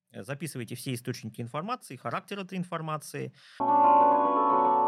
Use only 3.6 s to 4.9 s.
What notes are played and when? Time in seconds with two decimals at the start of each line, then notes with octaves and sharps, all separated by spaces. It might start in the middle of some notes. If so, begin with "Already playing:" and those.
Already playing: B2 A3 C#4
3.68 D4
3.83 F4
4.00 B4
4.12 C#5
4.25 B4
4.36 A4
4.49 D3 F#3 B3 C#5
4.65 D5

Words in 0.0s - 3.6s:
Записывайте все источники информации, характер этой информации,